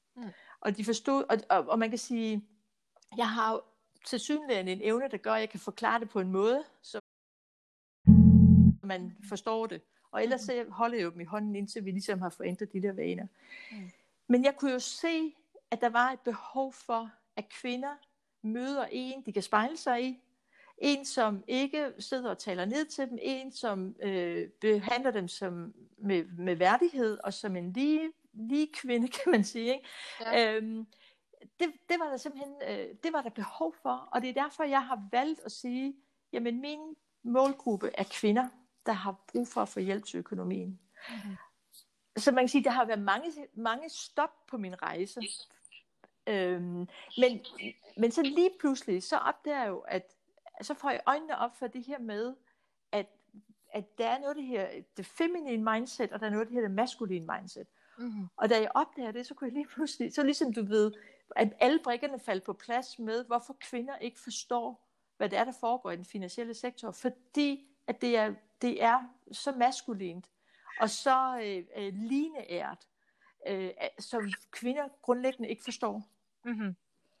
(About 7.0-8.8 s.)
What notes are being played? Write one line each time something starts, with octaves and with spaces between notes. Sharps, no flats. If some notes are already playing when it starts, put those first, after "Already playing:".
F1 F2 G#3 A3